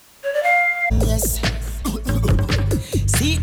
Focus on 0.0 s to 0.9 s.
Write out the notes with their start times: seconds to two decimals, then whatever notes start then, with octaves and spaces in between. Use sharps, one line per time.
0.24 C#5
0.33 D5
0.43 F5